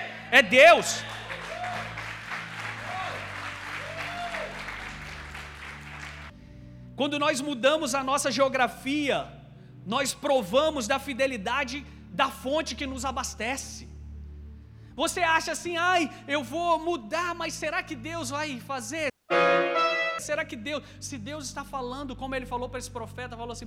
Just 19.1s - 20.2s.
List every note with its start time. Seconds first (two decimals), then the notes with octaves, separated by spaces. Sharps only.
19.31 E3 F3 C#4 F4 D#5
19.75 E5